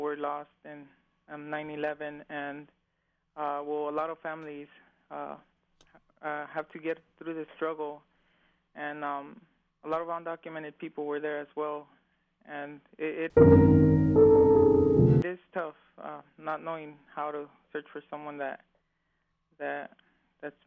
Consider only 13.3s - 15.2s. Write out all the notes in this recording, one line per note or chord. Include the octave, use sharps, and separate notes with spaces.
G#1 F#2 D#3 A#4
A4
A4
G#4
D2 C3 F3